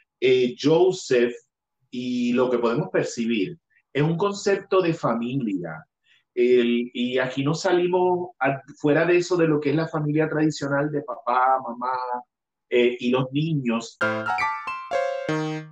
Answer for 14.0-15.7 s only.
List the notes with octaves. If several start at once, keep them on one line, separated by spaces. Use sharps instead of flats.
A2 E4 C5 F6 G6
F#5 G#5 A#5 E6 F6
A5 D6 B6 C#7 D7
C6 E7
C5 C#5 F5
D#3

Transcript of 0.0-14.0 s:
eh, Joseph y lo que podemos percibir es un concepto de familia. Y aquí no salimos fuera de eso de lo que es la familia tradicional de papá, mamá eh, y los niños.